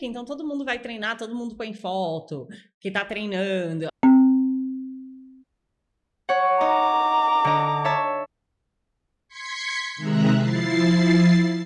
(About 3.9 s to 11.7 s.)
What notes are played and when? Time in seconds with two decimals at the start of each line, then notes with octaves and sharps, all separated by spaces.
4.03 C4
6.29 C#5 F#5
6.61 D#4 D#5 A#5 D6
7.44 D3 D#5
7.84 C#5 E5 A5
9.28 C6 G#6 B6 C#7
9.96 C3 D#3 G#3 E5 A#5 F#6
10.37 F3 E4 A6 C7